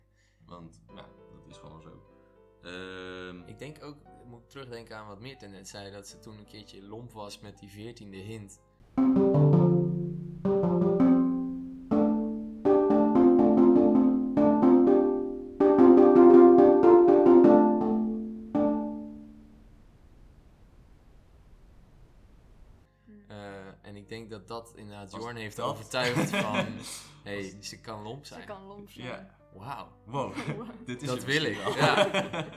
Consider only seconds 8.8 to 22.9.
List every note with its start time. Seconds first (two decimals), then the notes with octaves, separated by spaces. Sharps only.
8.98 C4
9.16 G3
9.34 D3
9.53 F3
10.45 G3
10.63 F3
10.82 G3
11.00 C4
11.91 A3 D4
12.65 D4 G4
12.90 A3 D4
13.15 C4 F4
13.39 A3 D4
13.57 C4 F4
13.76 A3 D4
13.95 C4
14.37 A3 D4
14.62 C4 F4
14.87 D4 G4
15.60 D4 G4
15.78 C4 F4
15.97 D4 G4
16.15 C4 F4
16.30 G4
16.34 C4 F4
16.58 D4 G4
16.83 F4 A4
17.08 D4 G4
17.26 C4 F4
17.44 A3 D4
17.81 A3
18.55 A3 D4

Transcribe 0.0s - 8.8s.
Want ja, dat is gewoon zo. Ehm, Ik denk ook, ik moet terugdenken aan wat Mirte net zei, dat ze toen een keertje lomp was met die veertiende hint.